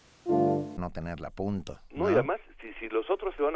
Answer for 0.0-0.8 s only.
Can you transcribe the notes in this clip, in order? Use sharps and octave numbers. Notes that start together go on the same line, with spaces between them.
G2 D3 A3 D4 F4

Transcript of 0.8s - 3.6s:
no tenerla, punto. No, y además, si, si los otros se van